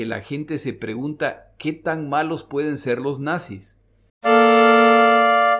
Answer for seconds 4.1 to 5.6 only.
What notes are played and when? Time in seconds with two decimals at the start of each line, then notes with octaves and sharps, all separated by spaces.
4.25 A#3 A4 D5 F5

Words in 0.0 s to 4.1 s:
la gente se pregunta qué tan malos pueden ser los nazis.